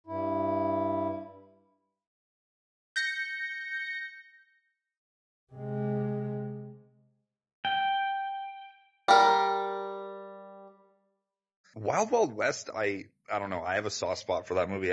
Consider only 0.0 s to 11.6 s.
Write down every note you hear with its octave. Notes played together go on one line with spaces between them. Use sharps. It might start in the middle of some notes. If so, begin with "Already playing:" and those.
G2 E4
G6 A#6 C#7
C3 G#3
G5
G3 A#4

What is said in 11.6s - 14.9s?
Wild Wild West, I, I don't know. I have a soft spot for that movie.